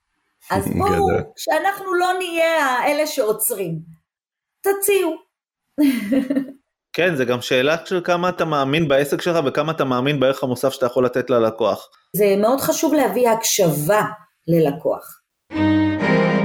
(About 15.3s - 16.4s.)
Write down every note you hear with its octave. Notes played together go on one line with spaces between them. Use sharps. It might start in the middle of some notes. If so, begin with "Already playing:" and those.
G2 D#4
E3 F3 G3 G#3 C4 A#4